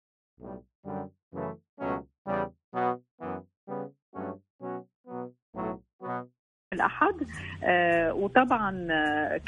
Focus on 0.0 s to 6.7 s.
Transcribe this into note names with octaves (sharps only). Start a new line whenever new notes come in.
B1 A2 G3
F#2 D3 G3
F#2 C#3 E3 A3
C#2 B2 F#3 A3 C#4
E2 C#3 G3
B2 F#3 B3 F#4
F#2 E3 B3
C#3 G3 B3
G2 F#3 A3 C#4 F#4
B2 F#3 C#4 F#4
B2 F#3 B3
B1 A2 F#3 A3 E4
B2 F#3 B3 F#4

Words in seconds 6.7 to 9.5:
الأحد uh, وطبعا uh,